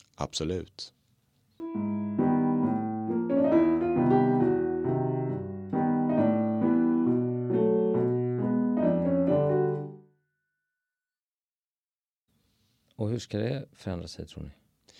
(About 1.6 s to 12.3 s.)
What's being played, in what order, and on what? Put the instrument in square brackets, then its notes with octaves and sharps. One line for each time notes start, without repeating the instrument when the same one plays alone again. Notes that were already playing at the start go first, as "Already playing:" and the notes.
Already playing: [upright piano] E4
G#2
D#3 G3 B3
A2
F3 A#3
C#4
D4
D#4
E2 E4
F4
C3 D#3 G3 B3
G4
E2 F#4
C3 D#3
G2
D#3 G3 B3
D#4
A2 D4
E3 G3 B3
B2
F#3 A3
B2
G#3 B3
D#4
F2 D4
C#4
D3 G3 D4
F#4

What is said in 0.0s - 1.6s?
Absolut.